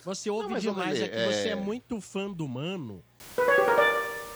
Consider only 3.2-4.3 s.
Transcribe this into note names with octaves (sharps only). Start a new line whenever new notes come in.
B4
C#5
G4
A#4
D5